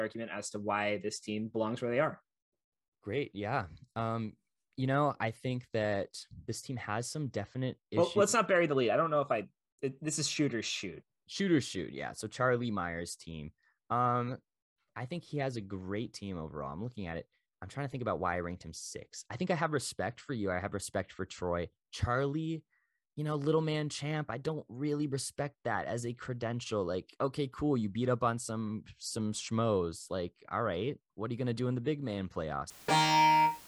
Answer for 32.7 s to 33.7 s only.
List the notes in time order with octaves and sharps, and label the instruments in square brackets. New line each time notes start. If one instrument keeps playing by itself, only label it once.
[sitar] D#3 A#3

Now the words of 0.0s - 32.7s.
argument as to why this team belongs where they are. Great, yeah. Um, you know, I think that this team has some definite. Issues. Well, let's not bury the lead. I don't know if I. It, this is shooters shoot. Shooters shoot, yeah. So Charlie Myers' team. Um, I think he has a great team overall. I'm looking at it. I'm trying to think about why I ranked him six. I think I have respect for you. I have respect for Troy. Charlie, you know, little man champ. I don't really respect that as a credential. Like, okay, cool. You beat up on some some schmoes. Like, all right, what are you gonna do in the big man playoff?